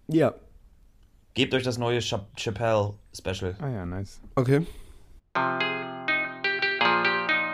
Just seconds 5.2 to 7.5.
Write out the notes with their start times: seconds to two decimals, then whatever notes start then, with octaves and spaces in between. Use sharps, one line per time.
5.35 C3 F3
5.61 G#4
6.08 D#4
6.44 G4
6.62 G4
6.81 A#2 F3 G#4
7.05 G4
7.29 D#4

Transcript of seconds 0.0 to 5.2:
Ja. Gebt euch das neue Cha Chappelle-Special. Ah ja, nice. Okay.